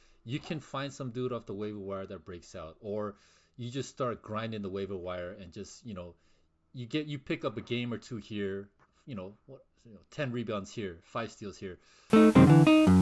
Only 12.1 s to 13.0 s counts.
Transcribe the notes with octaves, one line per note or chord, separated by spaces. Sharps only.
A3 D#4
F#2 C3 D#3 G#3 C4
D3 E3
D#4
F#2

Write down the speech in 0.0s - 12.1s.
you can find some dude off the waiver wire that breaks out, or you just start grinding the waiver wire and just you know you get you pick up a game or two here, you know what you know ten rebounds here, five steals here,